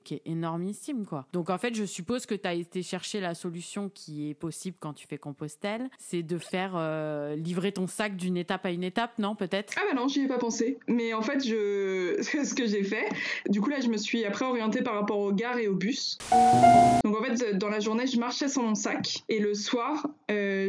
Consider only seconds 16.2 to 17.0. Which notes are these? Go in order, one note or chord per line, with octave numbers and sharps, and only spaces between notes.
A#3 F#5
B2
F5
C#2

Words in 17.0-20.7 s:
Donc en fait, dans la journée, je marchais sans mon sac et le soir, euh,